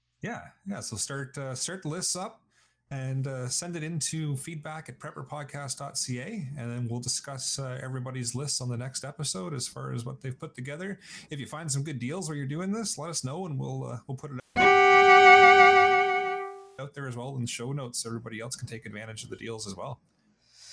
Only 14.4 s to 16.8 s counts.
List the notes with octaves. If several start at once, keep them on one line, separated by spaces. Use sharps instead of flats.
G4 F#5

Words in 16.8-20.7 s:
out there as well in the show notes so everybody else can take advantage of the deals as well